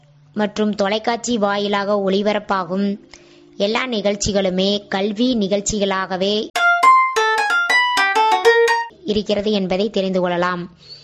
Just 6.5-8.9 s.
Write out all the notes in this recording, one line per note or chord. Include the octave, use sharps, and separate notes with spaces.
F5
C6
A4
G#5
F5
B5
G4
A4
F#4
A#4
A#5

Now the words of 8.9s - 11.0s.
இருக்கிறது என்பதை தெரிந்து கொள்ளலாம்.